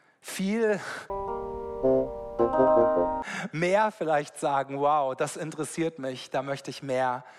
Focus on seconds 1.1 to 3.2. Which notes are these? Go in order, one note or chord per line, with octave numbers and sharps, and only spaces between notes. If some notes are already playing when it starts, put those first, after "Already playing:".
Already playing: G3
A#3
C3
A#2 C4
C3 D#4
C4
A#2
A#4
F2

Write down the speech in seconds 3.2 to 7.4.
mehr vielleicht sagen, wow, das interessiert mich, da möchte ich mehr